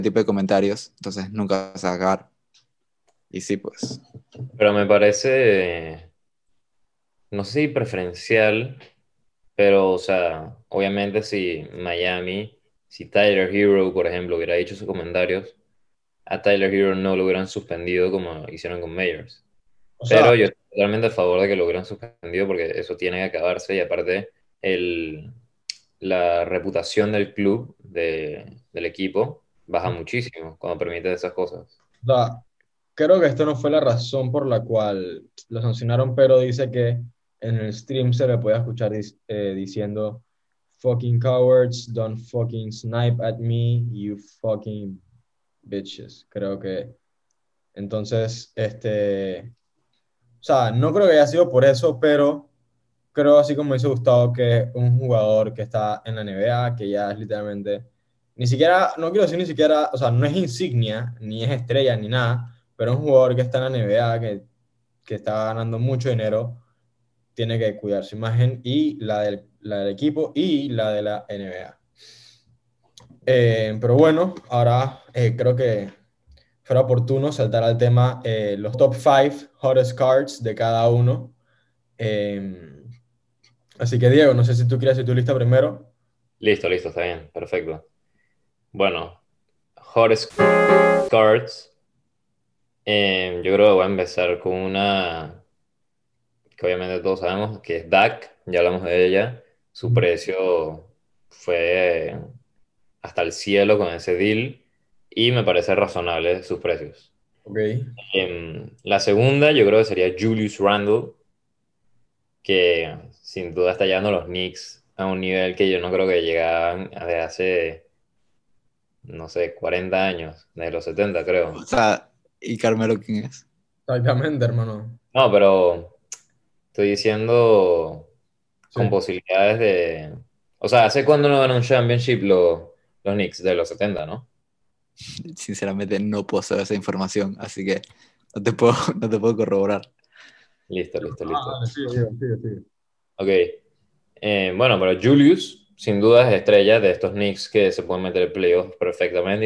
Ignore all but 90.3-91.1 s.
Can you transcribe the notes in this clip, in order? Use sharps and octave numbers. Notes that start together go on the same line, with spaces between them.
F3 G#3 C#4 G4 G#4
F3 G#3 C#4 G4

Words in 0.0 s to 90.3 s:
tipo de comentarios, entonces nunca se va a acabar. Y sí, pues. Pero me parece, no sé si preferencial, pero, o sea, obviamente si Miami, si Tyler Hero, por ejemplo, hubiera dicho sus comentarios, a Tyler Hero no lo hubieran suspendido como hicieron con Mayors. Pero yo estoy totalmente a favor de que lo hubieran suspendido porque eso tiene que acabarse y aparte el, la reputación del club, de, del equipo, baja muchísimo cuando permite esas cosas. Creo que esto no fue la razón por la cual lo sancionaron, pero dice que en el stream se le puede escuchar eh, diciendo fucking cowards, don't fucking snipe at me, you fucking bitches. Creo que entonces, este, o sea, no creo que haya sido por eso, pero creo, así como dice Gustavo, que un jugador que está en la NBA, que ya es literalmente ni siquiera, no quiero decir ni siquiera, o sea, no es insignia, ni es estrella, ni nada, pero un jugador que está en la NBA, que, que está ganando mucho dinero, tiene que cuidar su imagen y la del, equipo y la de la NBA. Eh, pero bueno, ahora eh, creo que fuera oportuno saltar al tema eh, los top 5 hottest cards de cada uno. Eh, así que Diego, no sé si tú quieres hacer tu lista primero. Listo, listo, está bien, perfecto. Bueno, hottest